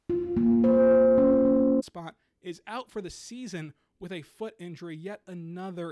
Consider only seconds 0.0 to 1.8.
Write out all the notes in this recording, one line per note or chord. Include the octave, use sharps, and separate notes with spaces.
F4
A#3
C5
F4
C#4
A#3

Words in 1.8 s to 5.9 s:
spot, is out for the season with a foot injury, yet another